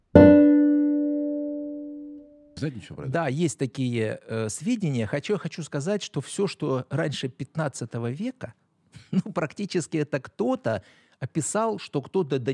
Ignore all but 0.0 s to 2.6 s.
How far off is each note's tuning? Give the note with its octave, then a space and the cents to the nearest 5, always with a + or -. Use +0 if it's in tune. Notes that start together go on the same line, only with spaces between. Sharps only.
D4 +0 B4 +0